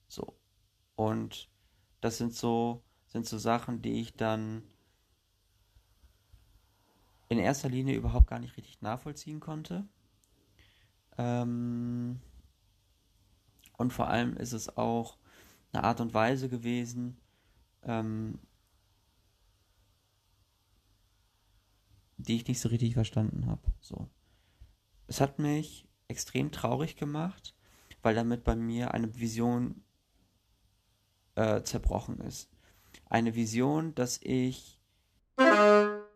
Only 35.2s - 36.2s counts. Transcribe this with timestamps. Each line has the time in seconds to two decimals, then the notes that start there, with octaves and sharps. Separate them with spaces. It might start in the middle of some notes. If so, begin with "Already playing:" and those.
35.39 C4
35.44 E4
35.50 G#3